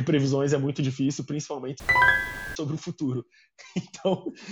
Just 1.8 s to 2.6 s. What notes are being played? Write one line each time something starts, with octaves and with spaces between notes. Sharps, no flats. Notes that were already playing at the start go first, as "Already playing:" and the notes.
B6
B5
G6
G#6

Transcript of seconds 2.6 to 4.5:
sobre o futuro. Então